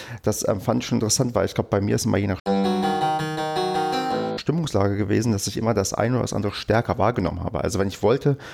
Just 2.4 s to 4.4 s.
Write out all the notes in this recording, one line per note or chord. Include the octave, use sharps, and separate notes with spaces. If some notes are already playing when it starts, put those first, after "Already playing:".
G2
F#3
D#3
D#3
D#3
D#3
F#3
D#3
C4
A1